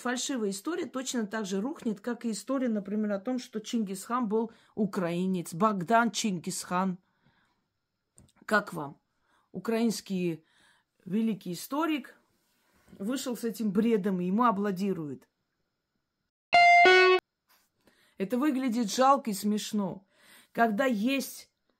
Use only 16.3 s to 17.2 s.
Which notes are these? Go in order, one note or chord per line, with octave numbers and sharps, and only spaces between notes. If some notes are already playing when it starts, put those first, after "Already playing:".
F5
F#4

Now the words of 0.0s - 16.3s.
фальшивая история точно так же рухнет, как и история, например, о том, что Чингисхан был украинец. Богдан Чингисхан. Как вам? украинский великий историк вышел с этим бредом, и ему аплодируют.